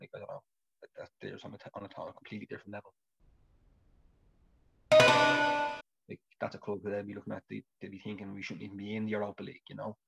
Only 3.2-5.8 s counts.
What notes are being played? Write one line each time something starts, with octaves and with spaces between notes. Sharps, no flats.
D#4
B4
D4